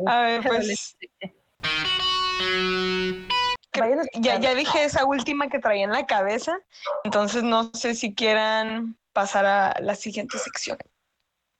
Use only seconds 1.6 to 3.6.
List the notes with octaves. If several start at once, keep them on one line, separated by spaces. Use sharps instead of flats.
D#3
F#4
F#4
F#3
B4